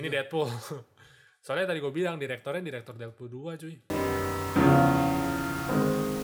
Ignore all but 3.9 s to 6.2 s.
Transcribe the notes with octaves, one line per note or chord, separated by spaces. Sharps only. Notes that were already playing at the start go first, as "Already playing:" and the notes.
Already playing: F#2 D#3 G3 B3 D#4
E2 C#3 F3
D#3 G#3 C4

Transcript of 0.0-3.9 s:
ini Deadpool. Soalnya tadi gue bilang direktornya direktor Deadpool 2 cuy.